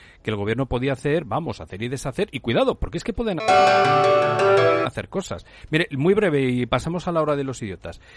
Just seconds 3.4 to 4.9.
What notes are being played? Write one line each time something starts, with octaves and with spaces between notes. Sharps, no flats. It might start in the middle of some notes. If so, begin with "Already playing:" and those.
Already playing: A3
G3 F#4
G3
D3
D3
A2
G3
E3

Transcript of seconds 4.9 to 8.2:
hacer cosas. Mire, muy breve, y pasamos a la hora de los idiotas.